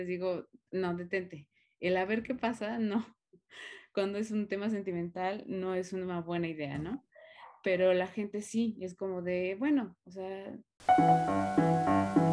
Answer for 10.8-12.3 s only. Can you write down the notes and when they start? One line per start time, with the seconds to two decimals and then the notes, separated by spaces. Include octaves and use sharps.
10.89 F#5
10.98 E3
11.08 F#5
11.28 G2
11.58 E3
11.87 G2
12.16 E3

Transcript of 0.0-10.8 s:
les digo no detente el a ver qué pasa no cuando es un tema sentimental no es una buena idea, ¿no? Pero la gente sí, es como de, bueno, o sea,